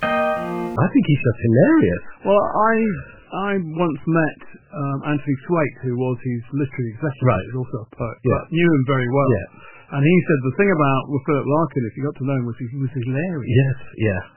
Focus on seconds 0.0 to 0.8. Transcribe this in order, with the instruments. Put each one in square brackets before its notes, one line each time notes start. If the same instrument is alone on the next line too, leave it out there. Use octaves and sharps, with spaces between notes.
[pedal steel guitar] A#3 D#5 G5
F3